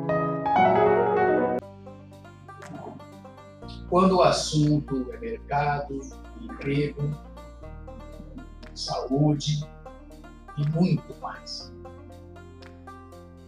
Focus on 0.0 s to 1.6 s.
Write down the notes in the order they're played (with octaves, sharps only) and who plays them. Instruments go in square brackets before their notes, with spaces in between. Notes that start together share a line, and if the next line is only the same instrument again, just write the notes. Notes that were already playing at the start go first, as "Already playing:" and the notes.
Already playing: [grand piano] C#3 E3
D#5
G#5
A#2 F#3 F#5
E5
G#4
F#4
A#4
G#4
F#4
D#4
B3